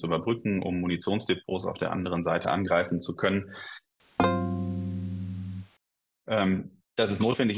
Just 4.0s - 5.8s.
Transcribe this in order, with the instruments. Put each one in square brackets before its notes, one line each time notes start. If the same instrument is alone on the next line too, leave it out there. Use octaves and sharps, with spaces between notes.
[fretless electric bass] G2 F#3 C4 [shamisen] F4 C5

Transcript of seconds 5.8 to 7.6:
Ähm, das ist notwendig.